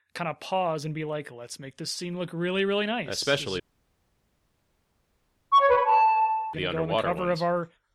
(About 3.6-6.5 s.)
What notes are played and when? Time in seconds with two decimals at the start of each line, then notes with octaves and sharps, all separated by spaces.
5.51 C#6
5.60 C#5
5.68 B4
5.77 B5
5.85 A5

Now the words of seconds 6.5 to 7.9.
This is the gonna on underwater cover ones. of our